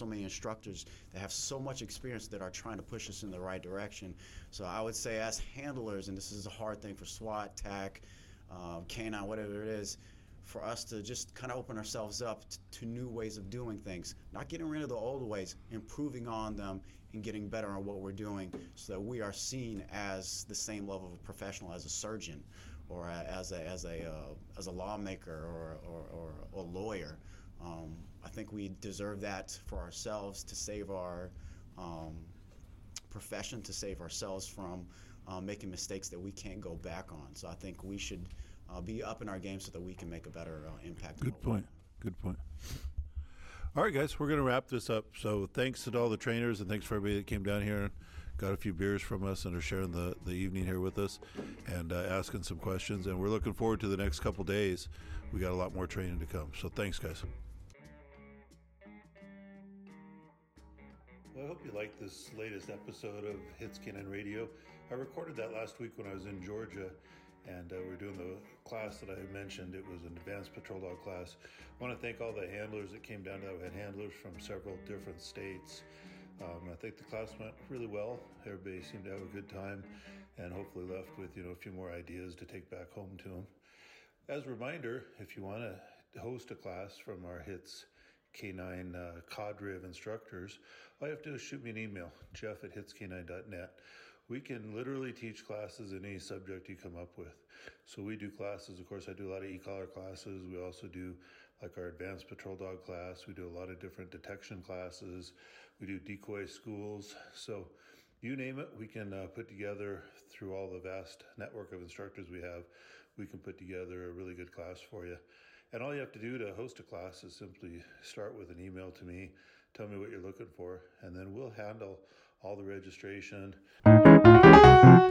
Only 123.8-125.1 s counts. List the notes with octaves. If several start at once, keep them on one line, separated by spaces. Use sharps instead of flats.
A2 D#4
E3 G#3 C#4
A2 F4
F#4
E3 G#3 C#4 G4
G#4
C2 F#4
C3 F3